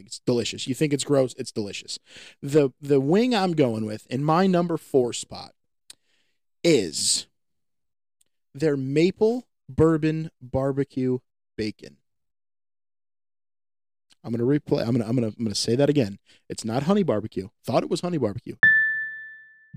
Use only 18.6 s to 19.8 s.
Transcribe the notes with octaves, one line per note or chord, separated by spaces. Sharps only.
A6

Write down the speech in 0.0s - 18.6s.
It's delicious. You think it's gross, it's delicious. The the wing I'm going with in my number four spot is their maple bourbon barbecue bacon. I'm gonna replay. I'm gonna I'm gonna I'm gonna say that again. It's not honey barbecue. Thought it was honey barbecue.